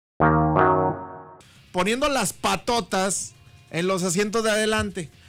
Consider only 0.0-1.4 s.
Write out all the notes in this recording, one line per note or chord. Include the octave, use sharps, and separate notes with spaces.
D#2 D#3 A#3
F#2 D#3 F#3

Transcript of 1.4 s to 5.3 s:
poniendo las patotas en los asientos de adelante.